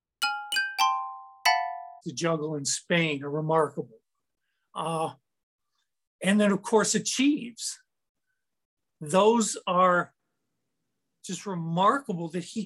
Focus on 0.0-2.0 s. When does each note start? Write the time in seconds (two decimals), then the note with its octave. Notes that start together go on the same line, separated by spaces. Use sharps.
0.22 G#5 F6 F#7
0.52 G6 D#7 F#7
0.79 G5 A5 C6
1.45 F5 F#5 A5 B5 A6 B6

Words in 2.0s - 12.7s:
to juggle in Spain are remarkable. Uh, and then of course achieves. Those are just remarkable that he